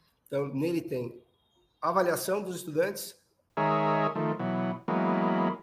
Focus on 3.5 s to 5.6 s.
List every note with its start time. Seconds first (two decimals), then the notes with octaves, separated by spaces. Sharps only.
3.57 D#3 G#3 G#4 A#4 C#5 E5
4.15 D#3 F3 A3
4.39 B2 E3 F#3
4.88 E3 F#3 G#3 A#3 B3